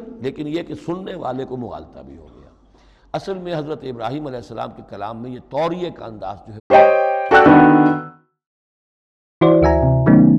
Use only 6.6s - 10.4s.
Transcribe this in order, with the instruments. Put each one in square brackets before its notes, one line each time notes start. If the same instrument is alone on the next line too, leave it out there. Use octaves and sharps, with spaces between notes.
[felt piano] G4 C5 C#5 D#5 G5
F#4 A4 D5 G5 E6 F#6
D3 D#3 B3 D4 F#4
[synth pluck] E3 E4 F#4 C5 D5
D2 F#4 E5 G#5 A#5
C3
D#3 F#3 A3 B3 C#4 D#4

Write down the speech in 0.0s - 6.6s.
لیکن یہ کہ سننے والے کو مغالتا بھی ہو گیا۔ اصل میں حضرت ابراہیم علیہ السلام کے کلام میں یہ توریے کا انداز جو ہے